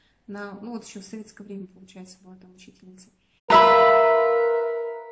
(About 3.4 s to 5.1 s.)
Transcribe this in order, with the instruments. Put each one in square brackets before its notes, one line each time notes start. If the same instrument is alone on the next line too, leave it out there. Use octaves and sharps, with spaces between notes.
[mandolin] F4 B4 E5 [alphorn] A#4 [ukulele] A#5 B5